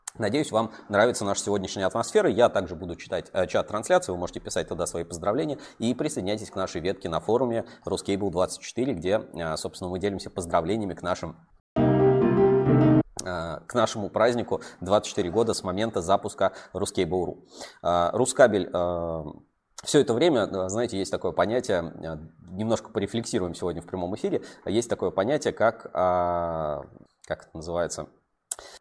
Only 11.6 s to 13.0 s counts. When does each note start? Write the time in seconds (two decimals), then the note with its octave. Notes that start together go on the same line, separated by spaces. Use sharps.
11.76 C3 G3 A#3 D#4
12.00 G4
12.21 C3 G3 A#3 F4
12.37 G4
12.66 C3 D#3 A3 D4
12.81 D#4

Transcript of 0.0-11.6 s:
Надеюсь, вам нравится наша сегодняшняя атмосфера. Я также буду читать э, чат трансляции, вы можете писать туда свои поздравления и присоединяйтесь к нашей ветке на форуме Ruskable24, где, э, собственно, мы делимся поздравлениями к нашим